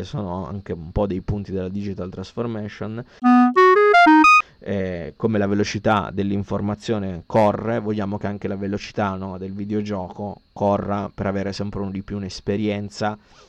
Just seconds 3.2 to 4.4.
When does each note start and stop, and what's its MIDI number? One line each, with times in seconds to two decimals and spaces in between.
3.24 3.46 59
3.57 3.72 66
3.76 3.91 68
3.94 4.05 77
4.07 4.21 63
4.24 4.38 87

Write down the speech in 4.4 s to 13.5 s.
eh, come la velocità dell'informazione corre, vogliamo che anche la velocità no, del videogioco corra per avere sempre un di più un'esperienza